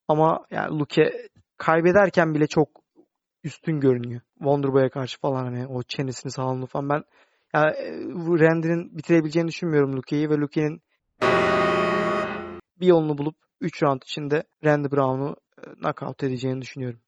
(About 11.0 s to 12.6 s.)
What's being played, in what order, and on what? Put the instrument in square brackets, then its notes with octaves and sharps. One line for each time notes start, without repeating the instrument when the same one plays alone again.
[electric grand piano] A#1 A2 C3 [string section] F2 F3 G#3 [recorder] F#4 [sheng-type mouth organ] D#5